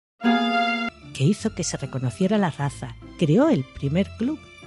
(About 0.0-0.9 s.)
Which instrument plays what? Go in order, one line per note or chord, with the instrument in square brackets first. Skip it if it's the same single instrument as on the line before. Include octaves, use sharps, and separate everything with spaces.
[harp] A#3 B3 G#4 [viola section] F5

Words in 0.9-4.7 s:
que hizo que se reconociera la raza, creó el primer club